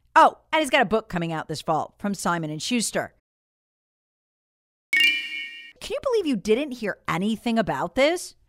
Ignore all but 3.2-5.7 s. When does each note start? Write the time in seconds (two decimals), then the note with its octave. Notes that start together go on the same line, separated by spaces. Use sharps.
4.93 C#7
4.97 A#6
5.00 F7
5.04 D7
5.07 F#7